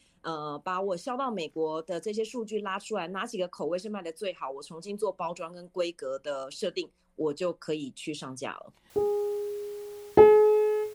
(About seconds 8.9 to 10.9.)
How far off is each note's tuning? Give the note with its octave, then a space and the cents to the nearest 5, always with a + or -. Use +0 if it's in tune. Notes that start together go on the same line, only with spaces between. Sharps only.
G#4 -15
G#4 +40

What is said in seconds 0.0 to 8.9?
呃，把我销到美国的这些数据拉出来，哪几个口味是卖的最好，我重新做包装跟规格的设定，我就可以去上架了。